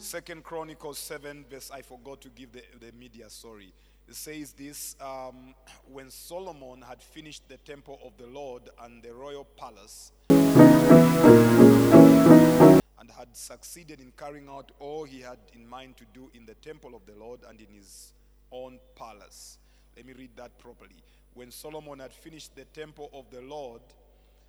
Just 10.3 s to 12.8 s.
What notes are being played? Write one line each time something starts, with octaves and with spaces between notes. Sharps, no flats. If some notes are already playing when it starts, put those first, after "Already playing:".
Already playing: E3 G#3 C#4
C#3 E3 B3 D#4
E3 B3 E4
A#2 A#3 D#4
A#2 G#3 C#4
E3 A#3 C#4 E4
E3 B3 D#4
D#3 F#3 C#4 E4